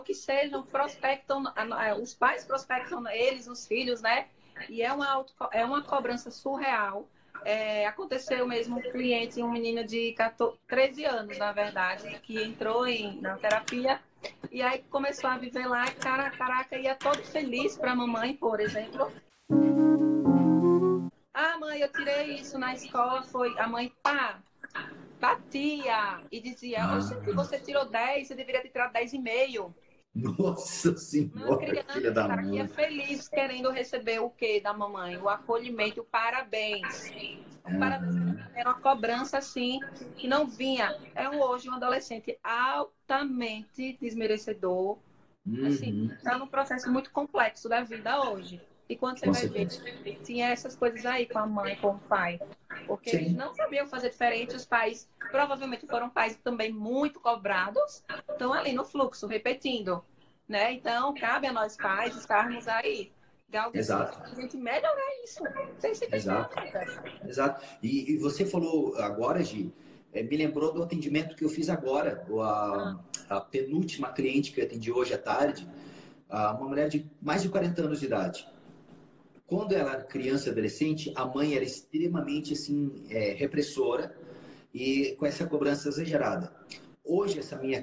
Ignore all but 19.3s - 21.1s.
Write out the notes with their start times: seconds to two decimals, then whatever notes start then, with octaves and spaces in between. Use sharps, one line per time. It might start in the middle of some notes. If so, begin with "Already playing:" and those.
19.50 C#3 G#3 C#4 D#4
19.75 D#4
19.99 D#4
20.24 C3 F3 C4 C#4
20.43 D#4
20.61 F4
20.80 F#4